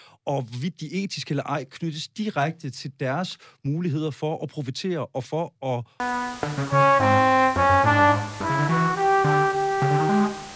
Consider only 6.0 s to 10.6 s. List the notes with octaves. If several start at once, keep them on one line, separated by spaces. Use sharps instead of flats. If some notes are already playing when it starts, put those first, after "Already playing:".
Already playing: B3
D3
C#3
C#3 C#4
G#2 C4
F2 C#4
F#2
A2 D4
G#2
G2
G#2
G2 E4
C#3
D3
E3 F#4
G4
D3 G4
G4
C#3
D3
D#3
G#3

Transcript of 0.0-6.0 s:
og hvorvidt de etiske eller ej knyttes direkte til deres muligheder for at profitere og for at,